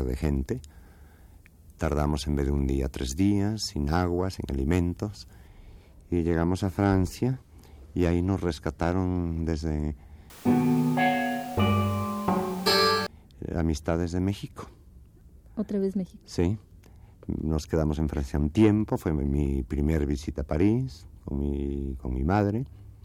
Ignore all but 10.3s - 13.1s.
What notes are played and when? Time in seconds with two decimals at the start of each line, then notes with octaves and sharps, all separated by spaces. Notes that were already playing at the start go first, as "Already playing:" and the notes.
10.45 D#2 G#2 B2 B3 F#4 A4
10.97 C#5 F5 F#5
11.57 G2 G#3 F#4 D5
12.28 F#3 G5
12.66 G2 G3 G4 A4 D5 G#5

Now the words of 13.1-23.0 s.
eh, Amistades de México. ¿Otra vez México? Sí. Nos quedamos en Francia un tiempo. Fue mi primer visita a París con mi, con mi madre,